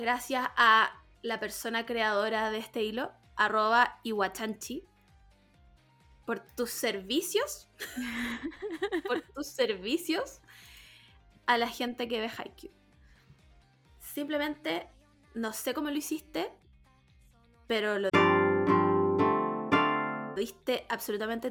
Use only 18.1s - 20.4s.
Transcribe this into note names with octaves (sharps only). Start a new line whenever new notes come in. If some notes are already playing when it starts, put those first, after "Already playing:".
G2 F3 C4 D5 F5
G2 F3 C4
D3 A3 C4
D3 A3 C4 D5 F5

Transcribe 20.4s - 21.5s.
diste absolutamente